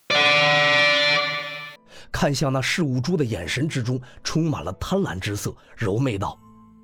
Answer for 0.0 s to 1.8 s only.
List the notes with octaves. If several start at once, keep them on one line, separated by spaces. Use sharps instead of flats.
D5 F#5